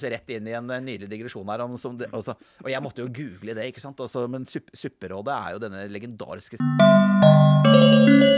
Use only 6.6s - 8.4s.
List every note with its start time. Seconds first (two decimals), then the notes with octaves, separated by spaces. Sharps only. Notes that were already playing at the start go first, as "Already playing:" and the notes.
Already playing: D3 B3
6.79 G3 E5
7.22 D3 D#5
7.65 A3 C#5
7.74 C5
7.82 C#5
7.92 C5
8.07 C#4
8.21 C#5